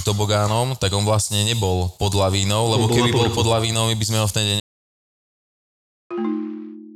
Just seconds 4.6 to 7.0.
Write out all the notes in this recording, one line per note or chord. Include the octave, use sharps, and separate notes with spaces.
F4
A3
D#4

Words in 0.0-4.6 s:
tobogánom, tak on vlastne nebol pod lavínou, lebo bol keby bol pod lavínou, my by sme ho v ten deň